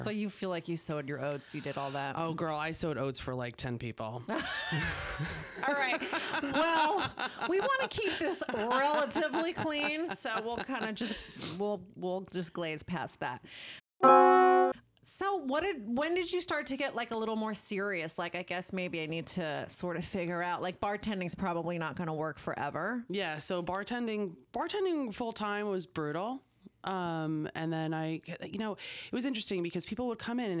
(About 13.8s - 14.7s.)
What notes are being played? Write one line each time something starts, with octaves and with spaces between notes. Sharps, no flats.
C4 F#4 G#5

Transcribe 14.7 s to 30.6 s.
So, what did when did you start to get like a little more serious? Like, I guess maybe I need to sort of figure out like bartending's probably not going to work forever. Yeah, so bartending bartending full time was brutal. Um, and then I, you know, it was interesting because people would come in and